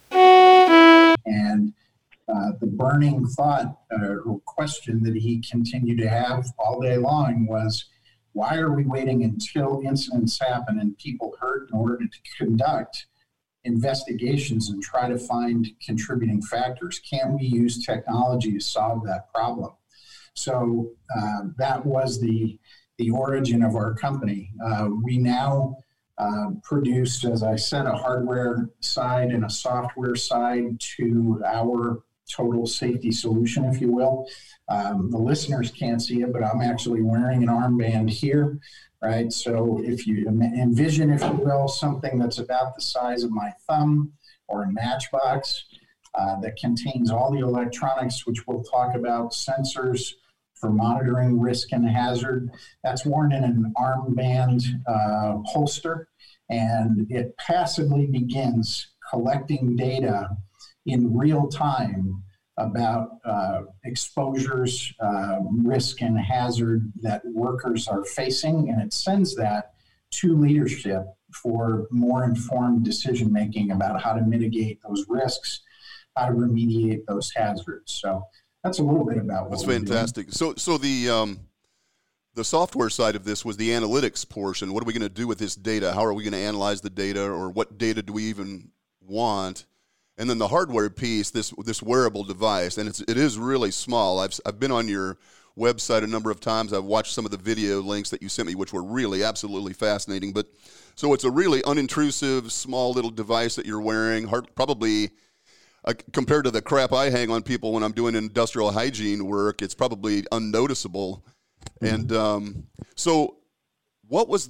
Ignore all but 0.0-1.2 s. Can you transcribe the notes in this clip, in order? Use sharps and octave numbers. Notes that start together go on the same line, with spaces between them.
F#4
E4